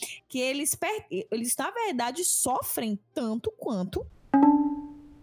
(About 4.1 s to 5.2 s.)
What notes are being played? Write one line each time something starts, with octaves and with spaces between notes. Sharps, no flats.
C#4
D4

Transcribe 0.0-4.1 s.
que eles, eles na verdade, sofrem tanto quanto